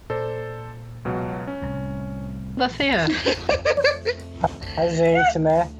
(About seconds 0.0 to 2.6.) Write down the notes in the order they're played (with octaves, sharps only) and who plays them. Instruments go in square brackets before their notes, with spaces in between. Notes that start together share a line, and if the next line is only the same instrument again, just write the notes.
[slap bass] A#2 [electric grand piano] A4 C5 D5
[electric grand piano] C#2 B2 F#3
C#4
[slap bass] C2 A2